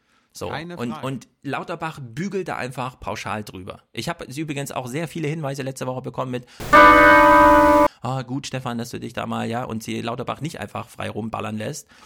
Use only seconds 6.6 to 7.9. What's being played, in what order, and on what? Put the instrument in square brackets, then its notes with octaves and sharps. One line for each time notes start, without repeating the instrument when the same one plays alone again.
[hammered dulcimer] D4 D#4 B4